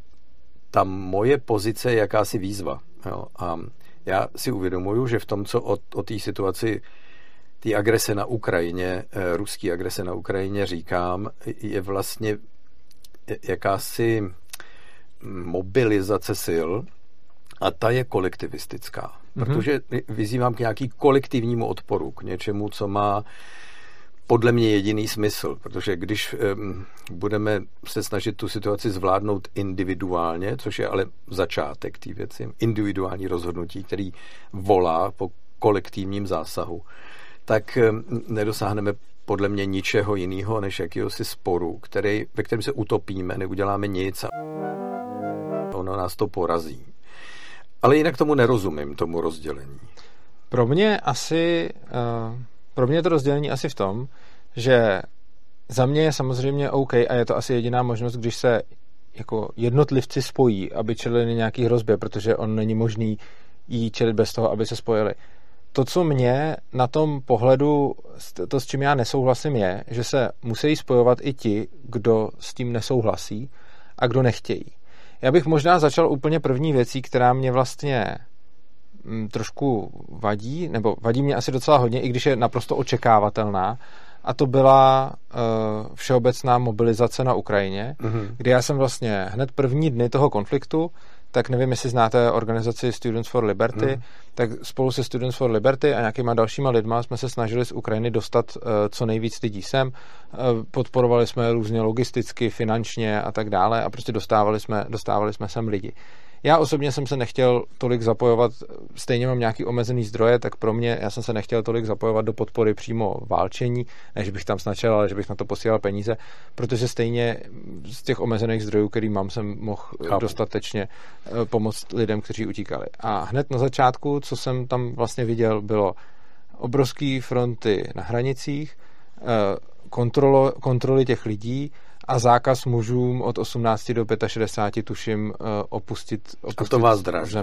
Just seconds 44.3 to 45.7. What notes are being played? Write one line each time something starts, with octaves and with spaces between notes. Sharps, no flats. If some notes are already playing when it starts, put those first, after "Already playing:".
D#3 F5
G3
F#5
B3
F5
G#2
D#3 F5
G3
E5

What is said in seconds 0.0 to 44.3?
ta moje pozice je jakási výzva. Jo? A já si uvědomuju, že v tom, co o, o té situaci té agrese na Ukrajině, eh, ruský agrese na Ukrajině říkám, je vlastně jakási mobilizace sil a ta je kolektivistická. Mm-hmm. Protože vyzývám k nějaký kolektivnímu odporu, k něčemu, co má podle mě jediný smysl, protože když um, budeme se snažit tu situaci zvládnout individuálně, což je ale začátek té věci, individuální rozhodnutí, který volá po kolektivním zásahu, tak eh, nedosáhneme podle mě ničeho jiného, než jakýhosi sporu, který, ve kterém se utopíme, neuděláme nic a